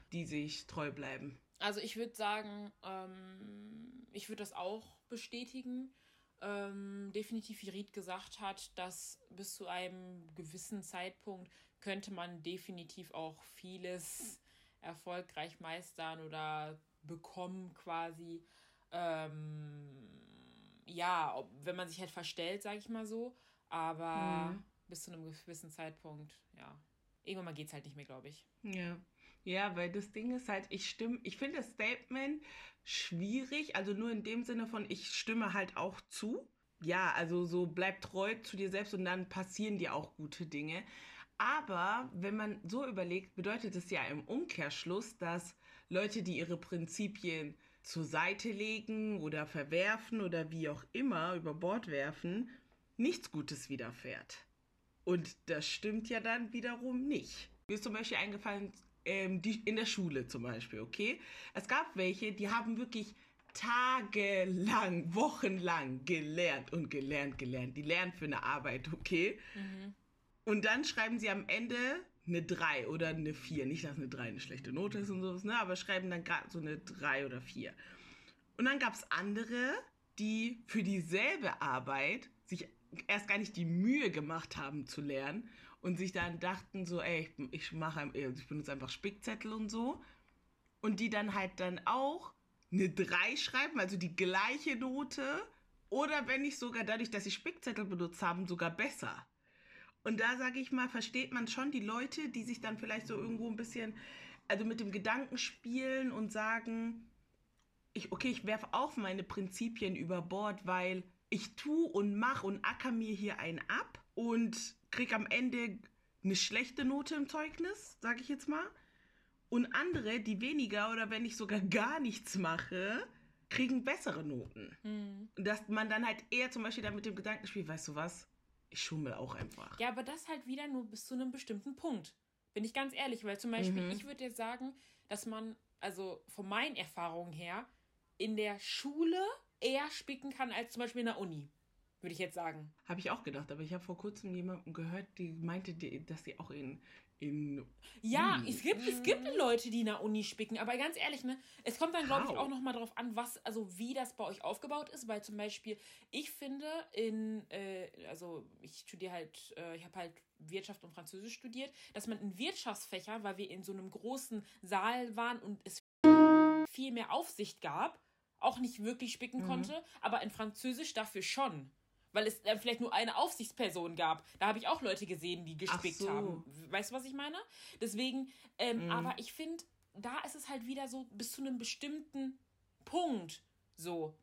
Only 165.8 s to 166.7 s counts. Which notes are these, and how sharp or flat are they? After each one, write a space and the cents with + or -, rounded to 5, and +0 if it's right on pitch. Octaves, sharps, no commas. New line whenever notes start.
D#4 +10